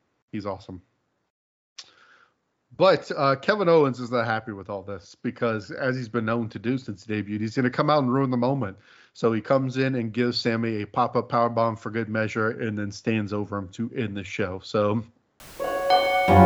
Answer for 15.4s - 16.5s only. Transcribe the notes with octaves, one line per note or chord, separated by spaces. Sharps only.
C#5 F#5
F#5 D6
F#2 G3 C#4 F4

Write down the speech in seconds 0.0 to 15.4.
He's awesome. But uh, Kevin Owens is not happy with all this because, as he's been known to do since he debuted, he's going to come out and ruin the moment. So he comes in and gives Sami a pop up power bomb for good measure, and then stands over him to end the show. So